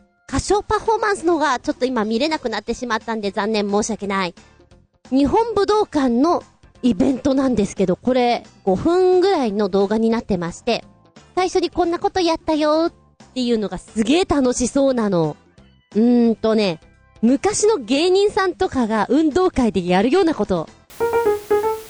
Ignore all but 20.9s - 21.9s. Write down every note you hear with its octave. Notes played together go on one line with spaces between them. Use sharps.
A#4
A#4
G#4
G#4
A4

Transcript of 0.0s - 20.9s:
歌唱パフォーマンスの方がちょっと今見れなくなってしまったんで残念申し訳ない。日本武道館の イベントなんですけど、これ5分ぐらいの動画になってまして、最初にこんなことやったよっていうのがすげえ楽しそうなの。うーんとね、昔の芸人さんとかが運動会でやるようなこと、